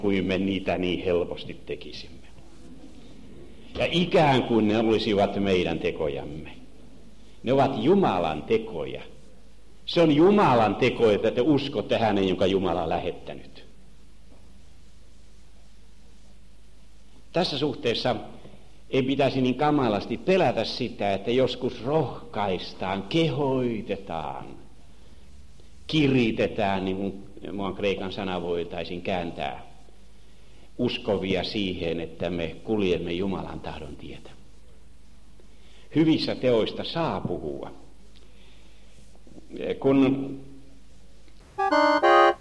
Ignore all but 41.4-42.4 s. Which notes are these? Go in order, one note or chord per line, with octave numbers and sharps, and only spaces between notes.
G4 G#5
D4 D#4 C6 F#6
F4 G#4 C#5 D#5 G5